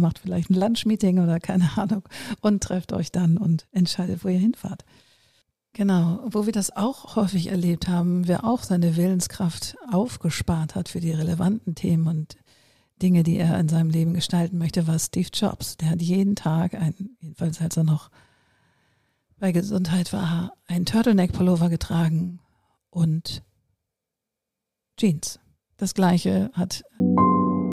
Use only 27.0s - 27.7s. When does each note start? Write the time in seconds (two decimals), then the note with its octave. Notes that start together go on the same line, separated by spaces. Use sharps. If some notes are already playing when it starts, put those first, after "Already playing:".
Already playing: G2 F#3 B3
27.18 C6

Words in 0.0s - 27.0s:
macht vielleicht ein Lunchmeeting oder keine Ahnung und trefft euch dann und entscheidet, wo ihr hinfahrt. Genau, wo wir das auch häufig erlebt haben, wer auch seine Willenskraft aufgespart hat für die relevanten Themen und Dinge, die er in seinem Leben gestalten möchte, war Steve Jobs. Der hat jeden Tag, ein, jedenfalls als er noch bei Gesundheit war, einen Turtleneck-Pullover getragen und Jeans. Das gleiche hat